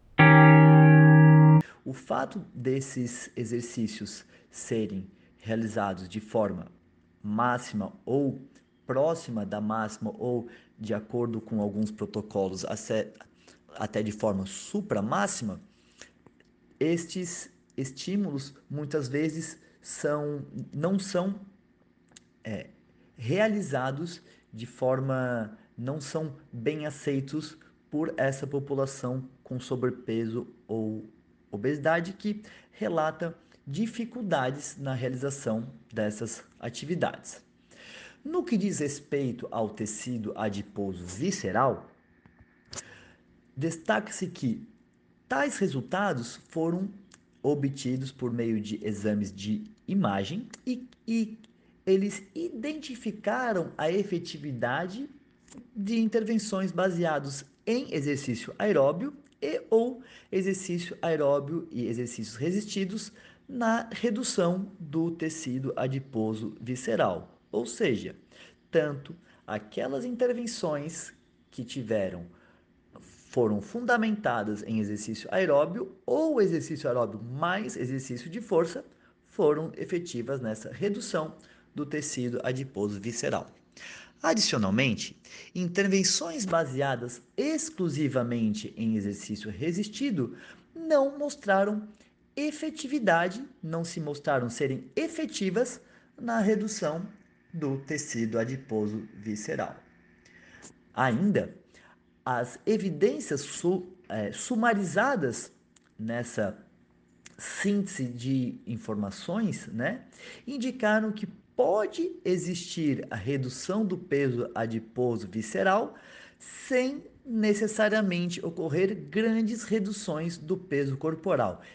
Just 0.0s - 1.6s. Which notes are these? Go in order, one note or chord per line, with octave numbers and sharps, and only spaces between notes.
D#3 C#4 G4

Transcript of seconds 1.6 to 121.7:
o fato desses exercícios serem realizados de forma máxima ou próxima da máxima ou de acordo com alguns protocolos até de forma supramáxima, estes estímulos muitas vezes são, não são é, realizados de forma não são bem aceitos por essa população com sobrepeso ou obesidade que relata dificuldades na realização dessas atividades. No que diz respeito ao tecido adiposo visceral, destaca-se que tais resultados foram obtidos por meio de exames de imagem e, e eles identificaram a efetividade de intervenções baseados em exercício aeróbio e ou exercício aeróbio e exercícios resistidos na redução do tecido adiposo visceral. Ou seja, tanto aquelas intervenções que tiveram foram fundamentadas em exercício aeróbio ou exercício aeróbio mais exercício de força foram efetivas nessa redução do tecido adiposo visceral. Adicionalmente, intervenções baseadas exclusivamente em exercício resistido não mostraram efetividade, não se mostraram serem efetivas na redução do tecido adiposo visceral. Ainda, as evidências su, é, sumarizadas nessa síntese de informações, né, indicaram que pode existir a redução do peso adiposo visceral sem necessariamente ocorrer grandes reduções do peso corporal.